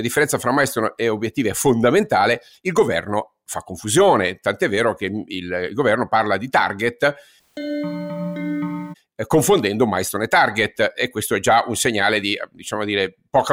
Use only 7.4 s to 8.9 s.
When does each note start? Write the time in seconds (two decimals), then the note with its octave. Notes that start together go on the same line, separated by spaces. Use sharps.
7.57 D4 D5
7.83 F3
8.10 F3
8.36 D4
8.62 F3